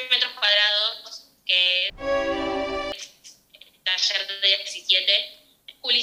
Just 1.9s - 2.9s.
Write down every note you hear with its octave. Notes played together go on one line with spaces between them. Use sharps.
C#4 E4 G4 C#5
D5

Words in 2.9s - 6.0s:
es taller de 17. Juli,